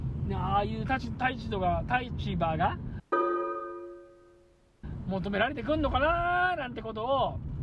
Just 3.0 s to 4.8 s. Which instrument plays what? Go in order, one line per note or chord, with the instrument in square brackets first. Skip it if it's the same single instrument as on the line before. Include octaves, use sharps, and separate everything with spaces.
[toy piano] F4 A4 C#5 D#6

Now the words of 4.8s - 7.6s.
求められてくんのかななんてことを、